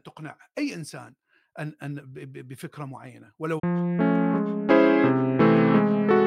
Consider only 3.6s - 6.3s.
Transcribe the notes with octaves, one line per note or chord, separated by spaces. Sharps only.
F3
A3 C#4
G#3
C#4 E4 G#4 C5
C3
E3 A3 C4
G#3
F#4 A4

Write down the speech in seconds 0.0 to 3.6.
تقنع أي إنسان أن أن بفكرة معينة ولو